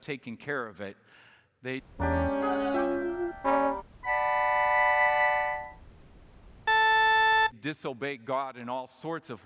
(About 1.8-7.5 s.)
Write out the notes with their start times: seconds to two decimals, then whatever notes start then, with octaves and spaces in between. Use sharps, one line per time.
2.00 E2 G#3 A#3 C#4 D4 G4
2.42 G#4 F#5
2.74 F4 E5 G5 D6
3.45 G3 A#3 C#4 D5
4.04 D5 F#5 A5 B5
6.67 A4 A5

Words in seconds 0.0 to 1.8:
taking care of it. They